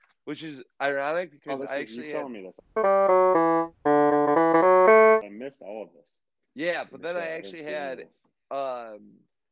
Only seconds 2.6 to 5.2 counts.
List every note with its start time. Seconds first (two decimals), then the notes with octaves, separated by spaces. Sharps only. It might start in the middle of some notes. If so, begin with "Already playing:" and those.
2.77 A3
2.84 G3
3.09 F#3
3.34 E3
3.85 D3
4.11 D3
4.27 D3
4.36 E3
4.54 E3
4.62 F#3
4.88 A3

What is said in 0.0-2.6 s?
which is ironic Oh, because this I actually you telling me this.